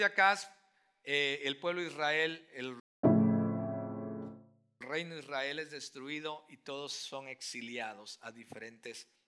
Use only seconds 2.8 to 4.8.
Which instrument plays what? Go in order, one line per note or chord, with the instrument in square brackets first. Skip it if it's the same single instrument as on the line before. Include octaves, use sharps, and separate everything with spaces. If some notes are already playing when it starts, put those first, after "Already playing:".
[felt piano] F2 A2 C#3 F3 A3 E4